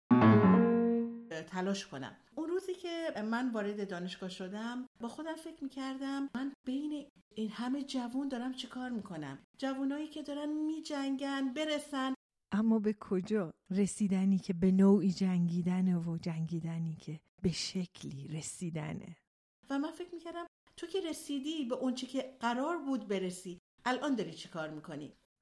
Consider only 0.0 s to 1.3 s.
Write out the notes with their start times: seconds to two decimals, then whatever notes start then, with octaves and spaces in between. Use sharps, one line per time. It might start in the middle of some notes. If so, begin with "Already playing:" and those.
0.11 B2
0.21 A2
0.32 G#3
0.43 F#2
0.54 A#3